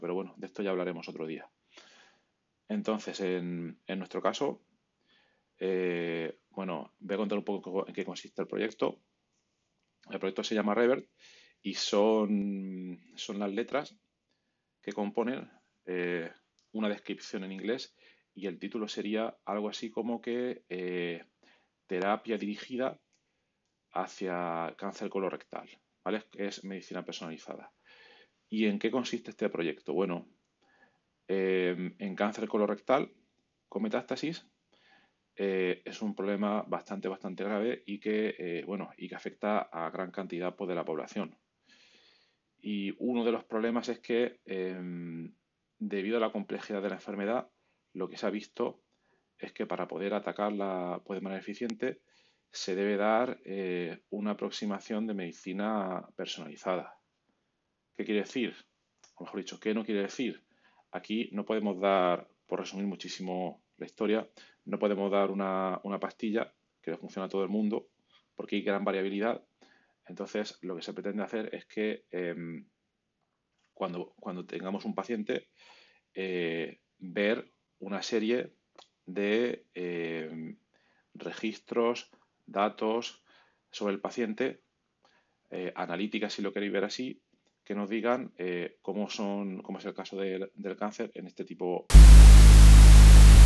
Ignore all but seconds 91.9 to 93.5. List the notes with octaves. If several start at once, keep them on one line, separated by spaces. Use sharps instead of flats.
G#1